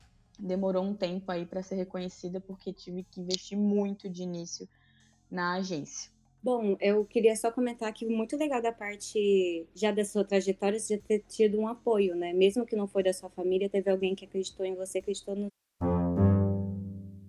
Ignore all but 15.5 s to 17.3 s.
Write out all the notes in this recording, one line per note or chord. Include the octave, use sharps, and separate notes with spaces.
F2
G2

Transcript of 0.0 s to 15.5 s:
Demorou um tempo aí para ser reconhecida porque tive que investir muito de início na agência. Bom, eu queria só comentar que muito legal da parte já da sua trajetória de ter tido um apoio, né? Mesmo que não foi da sua família, teve alguém que acreditou em você, acreditou no